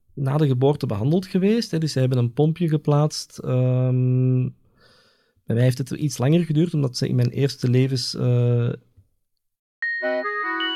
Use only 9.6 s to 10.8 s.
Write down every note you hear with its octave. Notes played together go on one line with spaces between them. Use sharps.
A#6
C4 F#4 B4 D#5
G#4 D#6
E4 F#4
F#7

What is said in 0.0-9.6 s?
na de geboorte behandeld geweest. Hè, dus ze hebben een pompje geplaatst. Um, bij mij heeft het iets langer geduurd, omdat ze in mijn eerste levensweken